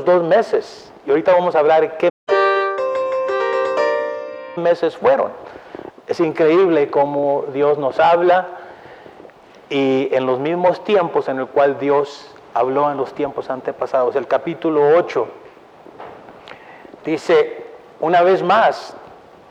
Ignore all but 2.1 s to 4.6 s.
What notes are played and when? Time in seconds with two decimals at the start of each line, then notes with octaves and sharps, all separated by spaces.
2.29 G4 A#4 D5
2.78 C5
2.95 C5
3.12 C5
3.28 G4 C5
3.40 A#4
3.53 C5
3.65 C5
3.77 A#4 D5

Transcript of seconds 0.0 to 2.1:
dos meses, y ahorita vamos a hablar qué